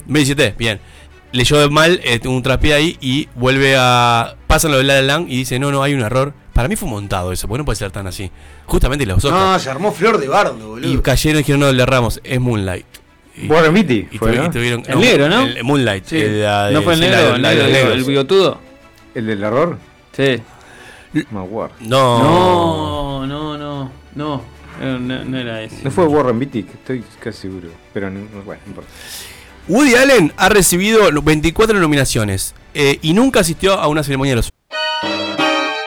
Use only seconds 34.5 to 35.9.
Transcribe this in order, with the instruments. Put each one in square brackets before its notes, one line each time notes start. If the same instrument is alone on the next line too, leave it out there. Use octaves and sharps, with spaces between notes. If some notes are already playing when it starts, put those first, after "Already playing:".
[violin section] D#5 A#5 F#6
[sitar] G2 [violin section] E5
[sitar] C#4 D#4 G4 [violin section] A4 D#5 G5